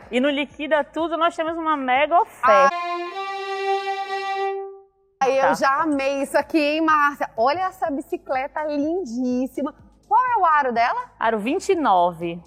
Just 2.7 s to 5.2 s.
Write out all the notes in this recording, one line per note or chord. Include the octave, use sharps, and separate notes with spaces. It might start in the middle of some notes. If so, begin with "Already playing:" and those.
Already playing: F4
G4
G4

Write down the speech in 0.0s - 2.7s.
E no Liquida Tudo nós temos uma mega oferta.